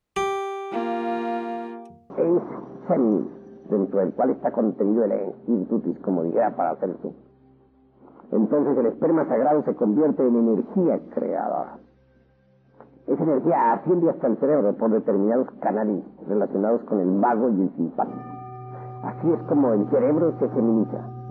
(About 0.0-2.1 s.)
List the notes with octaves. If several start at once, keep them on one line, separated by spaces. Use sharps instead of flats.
G4
A#3 F4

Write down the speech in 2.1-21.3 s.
ens dentro del cual está contenido el ens como dijera para hacer eso, entonces el esperma sagrado se convierte en energía creadora. Esa energía asciende hasta el cerebro por determinados canales relacionados con el vago y el simpático. Así es como el cerebro se feminiza.